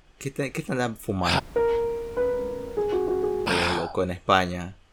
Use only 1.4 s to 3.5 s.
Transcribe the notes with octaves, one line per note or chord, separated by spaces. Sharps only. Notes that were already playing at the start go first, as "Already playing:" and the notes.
A#4
B4
G#4
F#4
F#4
G#4